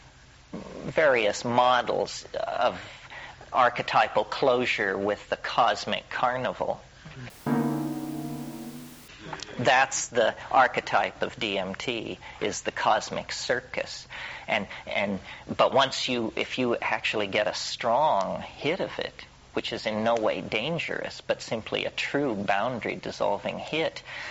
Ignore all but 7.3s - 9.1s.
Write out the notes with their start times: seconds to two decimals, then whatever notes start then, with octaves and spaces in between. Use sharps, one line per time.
7.46 D3 A#3 B3 C#4 D#4 E4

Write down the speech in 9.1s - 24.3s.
That's the archetype of DMT is the cosmic circus. And and but once you if you actually get a strong hit of it, which is in no way dangerous, but simply a true boundary dissolving hit,